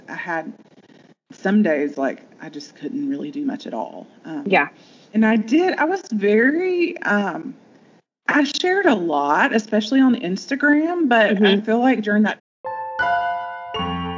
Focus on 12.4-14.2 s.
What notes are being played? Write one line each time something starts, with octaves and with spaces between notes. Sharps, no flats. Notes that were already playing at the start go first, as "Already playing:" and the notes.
C5 A5
F5 B5 F#6
F2 A4 C#6 F7